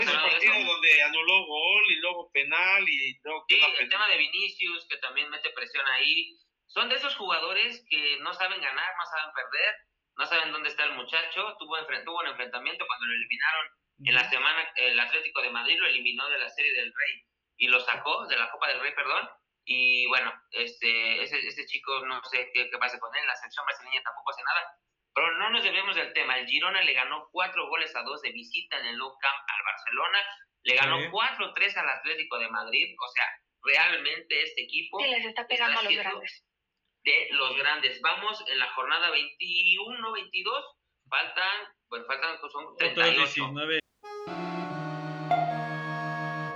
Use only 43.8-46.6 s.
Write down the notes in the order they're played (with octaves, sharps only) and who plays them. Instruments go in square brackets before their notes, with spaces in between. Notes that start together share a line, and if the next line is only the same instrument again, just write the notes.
[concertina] G#4 G#5
[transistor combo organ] F3 E4 [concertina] D4 F#4
[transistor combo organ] D#3
[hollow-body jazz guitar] F5
[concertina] A#3 C#5 C#6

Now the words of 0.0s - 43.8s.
En ese partido donde anuló gol y luego penal y luego... Sí, el tema de Vinicius, que también mete presión ahí. Son de esos jugadores que no saben ganar, no saben perder, no saben dónde está el muchacho. Tuvo, tuvo un enfrentamiento cuando lo eliminaron En la semana, el Atlético de Madrid lo eliminó de la Serie del Rey y lo sacó de la Copa del Rey, perdón. Y bueno, este, ese, ese chico no sé qué, qué pasa con él, la selección brasileña tampoco hace nada. Pero no nos debemos del tema. El Girona le ganó cuatro goles a dos de visita en el Nou Camp al Barcelona. Le ganó Sí. 4-3 al Atlético de Madrid. O sea, realmente este equipo Sí, les está pegando a los haciendo grandes. De los grandes. Vamos en la jornada 21, 22. Faltan, bueno, faltan pues, son Otros 38, 19.